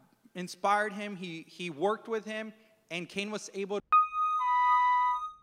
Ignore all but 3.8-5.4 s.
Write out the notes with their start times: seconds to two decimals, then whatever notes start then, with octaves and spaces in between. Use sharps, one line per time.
3.92 D#6
4.42 B5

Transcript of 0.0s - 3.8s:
inspired him, he, he worked with him, and Cain was able